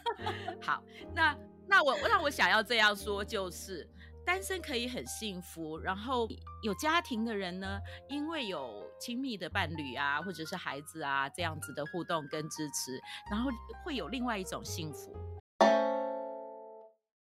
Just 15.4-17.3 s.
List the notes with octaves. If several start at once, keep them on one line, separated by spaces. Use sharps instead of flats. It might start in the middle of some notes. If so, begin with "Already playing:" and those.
A3 C#4 C5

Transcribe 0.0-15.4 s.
好，那那我那我想要这样说，就是单身可以很幸福，然后有家庭的人呢，因为有亲密的伴侣啊，或者是孩子啊这样子的互动跟支持，然后会有另外一种幸福。